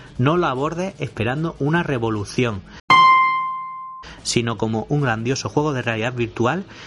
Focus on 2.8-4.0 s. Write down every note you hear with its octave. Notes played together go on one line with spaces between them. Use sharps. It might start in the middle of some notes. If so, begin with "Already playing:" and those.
C6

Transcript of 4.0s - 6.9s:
sino como un grandioso juego de realidad virtual